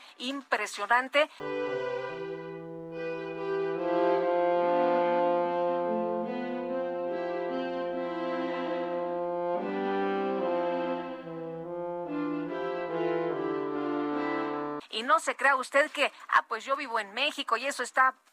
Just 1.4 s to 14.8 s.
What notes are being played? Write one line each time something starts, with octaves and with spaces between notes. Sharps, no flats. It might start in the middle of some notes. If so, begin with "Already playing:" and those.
Already playing: D3 G4 B4
C3
E3
G4 B4
G4 B4
F3 E4 G4
F3
B3 D4
C4
A3
F3 B3
C4
E4 G4
C4
C4 E4
G3 B3 D4
C4 E4
F3
E3
F3
E3 D4 F4
F3 E4 G4
E3 F4 A4
D3 E4 G4
D4 F4
C4 E4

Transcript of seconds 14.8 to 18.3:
Y no se crea usted que, ah, pues yo vivo en México y eso está